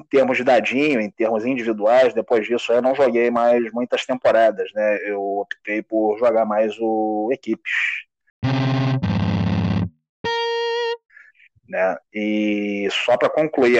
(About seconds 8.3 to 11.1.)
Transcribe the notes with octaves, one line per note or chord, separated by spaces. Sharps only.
C3 C#4
F2 G#2
A#4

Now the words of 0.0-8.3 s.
termos de dadinho, em termos individuais, depois disso eu não joguei mais muitas temporadas, né? Eu optei por jogar mais o equipes,